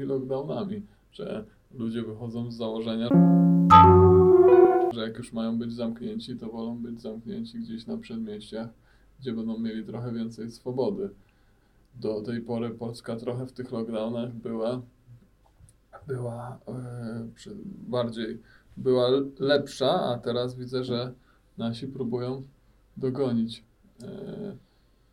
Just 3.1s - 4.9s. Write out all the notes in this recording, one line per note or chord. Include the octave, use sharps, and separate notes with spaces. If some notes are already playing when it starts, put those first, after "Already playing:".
F3 C#4
F#2 A5 D#6 E6
F#4
F4
B4 F#5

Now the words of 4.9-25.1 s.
że jak już mają być zamknięci, to wolą być zamknięci gdzieś na przedmieściach, gdzie będą mieli trochę więcej swobody do tej pory Polska trochę w tych lockdownach była, była e, bardziej była lepsza, a teraz widzę, że nasi próbują dogonić. E,